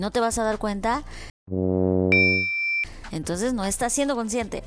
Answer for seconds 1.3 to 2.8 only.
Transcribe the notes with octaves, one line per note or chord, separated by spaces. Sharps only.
F#2
D7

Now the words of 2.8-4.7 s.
Entonces no estás siendo consciente,